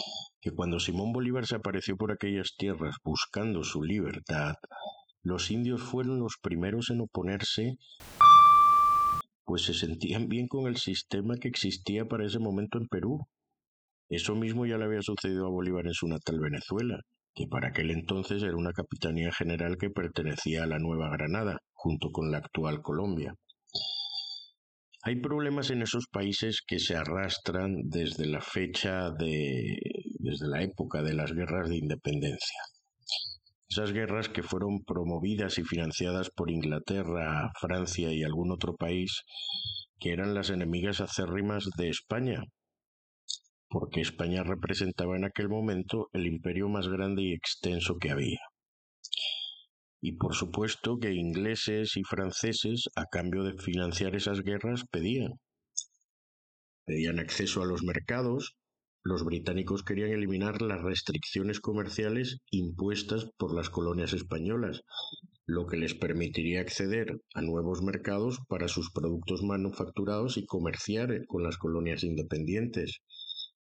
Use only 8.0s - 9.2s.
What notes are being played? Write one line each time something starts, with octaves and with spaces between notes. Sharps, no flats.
D6